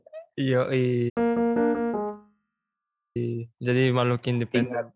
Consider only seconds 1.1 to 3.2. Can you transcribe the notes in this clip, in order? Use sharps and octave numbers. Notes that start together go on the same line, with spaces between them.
A#3
A#3
A#3 D4
A#3
G#3